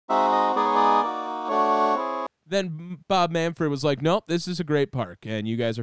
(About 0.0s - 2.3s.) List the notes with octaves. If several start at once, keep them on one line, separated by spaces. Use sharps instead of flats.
G#3 C4 D#4 F#4 E5
D#5
G#3 B3 D#4 G#4 D5
C#5
D5
A#3 D#4 F#4
A3 D4 F#4 C#5
C4 E4 G#4